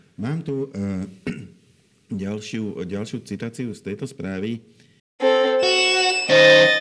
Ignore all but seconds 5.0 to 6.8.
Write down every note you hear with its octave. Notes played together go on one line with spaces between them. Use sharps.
C4 A4
F#4 E7
D#3 C#4 C5 D#5 A6